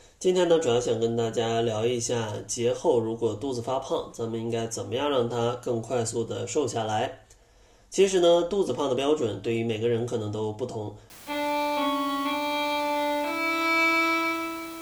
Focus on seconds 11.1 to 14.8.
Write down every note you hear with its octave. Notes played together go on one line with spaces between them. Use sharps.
D4
C#4
D4
E4